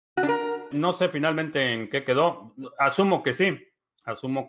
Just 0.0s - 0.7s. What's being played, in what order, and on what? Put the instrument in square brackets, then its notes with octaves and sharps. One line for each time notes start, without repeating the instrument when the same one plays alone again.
[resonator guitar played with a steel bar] F#4
D4
A#4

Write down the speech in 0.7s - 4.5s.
no sé finalmente en qué quedó. Asumo que sí. Asumo